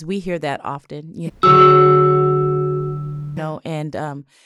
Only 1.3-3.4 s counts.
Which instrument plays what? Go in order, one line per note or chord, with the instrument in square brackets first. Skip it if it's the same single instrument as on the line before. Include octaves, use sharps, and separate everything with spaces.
[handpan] D3 F#3 [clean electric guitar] F#4 G#4 C#5 [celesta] E6